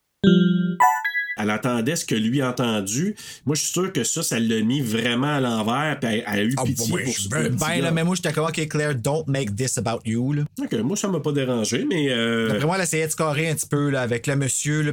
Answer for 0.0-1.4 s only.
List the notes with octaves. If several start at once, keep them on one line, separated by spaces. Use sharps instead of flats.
F3 G3
F#5 A5 B5
G#6 B6